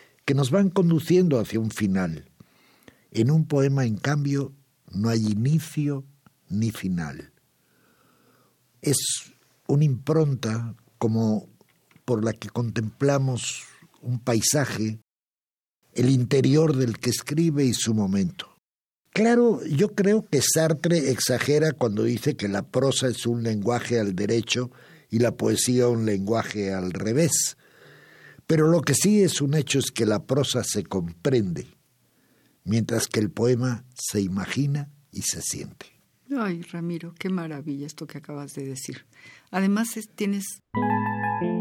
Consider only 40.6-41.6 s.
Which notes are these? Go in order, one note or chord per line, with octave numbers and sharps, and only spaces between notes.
A2 G#3 B3 B5
G#5
A5
A5
G#5
F3 A3